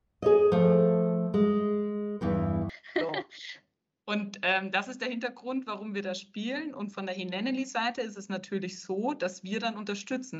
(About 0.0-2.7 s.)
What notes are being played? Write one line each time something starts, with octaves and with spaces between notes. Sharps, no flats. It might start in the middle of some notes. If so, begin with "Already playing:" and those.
G#4 C#5 D#5
F3 A3
G#3
E2 G2 E3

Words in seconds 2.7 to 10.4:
So. Und ähm, das ist der Hintergrund, warum wir das spielen. Und von der Hineneli-Seite ist es natürlich so, dass wir dann unterstützen.